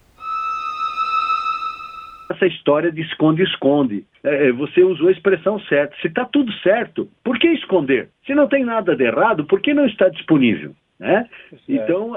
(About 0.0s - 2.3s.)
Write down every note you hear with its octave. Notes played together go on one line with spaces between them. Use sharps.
D#6 E6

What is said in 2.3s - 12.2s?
essa história de esconde-esconde. É, é você usou a expressão certa. Se está tudo certo, por que esconder? Se não tem nada de errado, por que não está disponível? Né? Então,